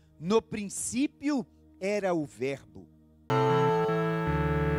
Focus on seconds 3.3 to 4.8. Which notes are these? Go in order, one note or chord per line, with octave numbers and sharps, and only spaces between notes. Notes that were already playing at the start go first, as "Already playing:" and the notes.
Already playing: A2 C3
E3
E3
D2